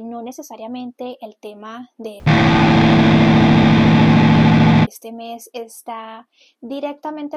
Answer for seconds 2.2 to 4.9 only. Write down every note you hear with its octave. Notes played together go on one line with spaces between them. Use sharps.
D#2 A2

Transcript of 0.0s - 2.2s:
no necesariamente el tema de